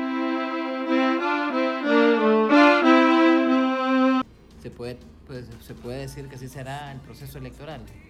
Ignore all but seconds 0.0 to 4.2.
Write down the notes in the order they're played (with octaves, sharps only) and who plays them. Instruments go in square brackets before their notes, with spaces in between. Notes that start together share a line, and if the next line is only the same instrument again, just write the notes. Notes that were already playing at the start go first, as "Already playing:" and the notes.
Already playing: [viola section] C4 E4
C4 E4
D4 F4
C4 E4
A#3 D4
A3
D4 F4
C4 E4
C4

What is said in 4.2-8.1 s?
se puede, pues, se puede decir que así será el proceso electoral,